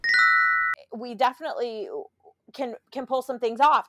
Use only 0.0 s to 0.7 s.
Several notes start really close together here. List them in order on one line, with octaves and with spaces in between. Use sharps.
A#6 B6 F#6 E6